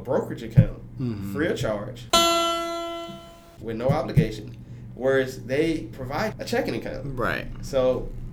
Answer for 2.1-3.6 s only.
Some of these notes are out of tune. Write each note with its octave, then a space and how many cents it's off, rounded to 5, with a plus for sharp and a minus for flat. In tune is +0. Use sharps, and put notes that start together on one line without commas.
E4 +40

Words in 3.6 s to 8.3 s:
with no obligation. Whereas they provide a checking account. Right. So